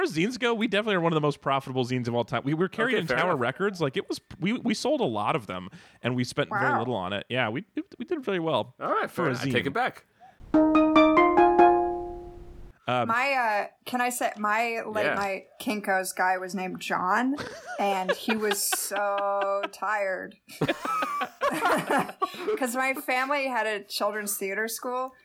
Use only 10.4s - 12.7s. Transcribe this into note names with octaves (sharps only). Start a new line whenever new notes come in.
D#4
D#4 D#6
D#4 D6
F4 C6
F4 G#5
F4 G#5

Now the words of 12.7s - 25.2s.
My uh can I say my late Yeah. night Kinkos guy was named John and he was so tired. Cuz my family had a children's theater school.